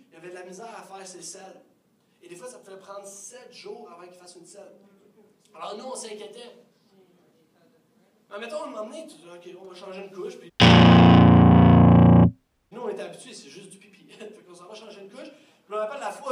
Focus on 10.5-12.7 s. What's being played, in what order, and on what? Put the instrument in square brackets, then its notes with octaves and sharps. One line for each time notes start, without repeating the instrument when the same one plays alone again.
[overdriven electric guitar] F2 A#2